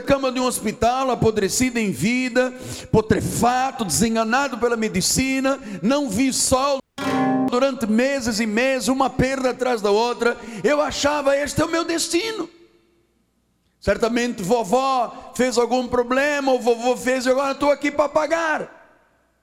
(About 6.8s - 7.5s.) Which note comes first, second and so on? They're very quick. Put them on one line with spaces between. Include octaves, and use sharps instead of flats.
C#4 G3 C4 D#3 C3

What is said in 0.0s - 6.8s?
cama de um hospital, apodrecido em vida, putrefato, desenganado pela medicina, não vi sol